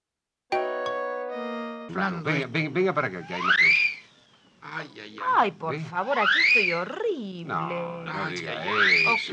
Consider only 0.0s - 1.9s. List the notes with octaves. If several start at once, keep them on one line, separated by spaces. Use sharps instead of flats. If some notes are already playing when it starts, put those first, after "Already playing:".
B3 D#4 F#4 B4 C#5 E5 G5
C#6
A#3 D#5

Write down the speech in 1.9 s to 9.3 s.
Venga, venga, venga para acá, que hay más. Ay, ay, ay. Ay, por favor, aquí estoy horrible. No, no diga eso.